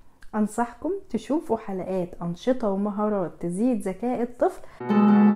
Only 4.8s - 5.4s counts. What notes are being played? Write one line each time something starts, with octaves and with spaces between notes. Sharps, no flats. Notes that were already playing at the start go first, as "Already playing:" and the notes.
Already playing: B2 B3 F#4
G#3 A4
B2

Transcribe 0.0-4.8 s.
أنصحكم تشوفوا حلقات أنشطة ومهارات تزيد ذكاء الطفل